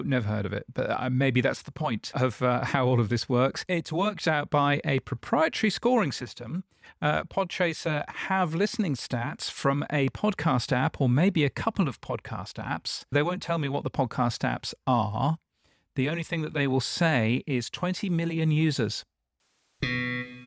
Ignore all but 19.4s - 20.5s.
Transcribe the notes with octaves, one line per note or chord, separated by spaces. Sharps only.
B2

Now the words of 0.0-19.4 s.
Never heard of it, but uh, maybe that's the point of uh, how all of this works. It's worked out by a proprietary scoring system. Uh, Podchaser have listening stats from a podcast app or maybe a couple of podcast apps. They won't tell me what the podcast apps are. The only thing that they will say is 20 million users